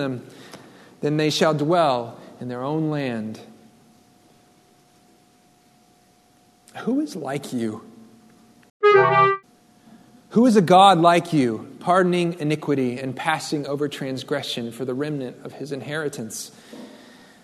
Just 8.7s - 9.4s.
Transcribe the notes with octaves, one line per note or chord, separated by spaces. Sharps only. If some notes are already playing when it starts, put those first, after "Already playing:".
G#4
C3 E3 G4
F#4
G4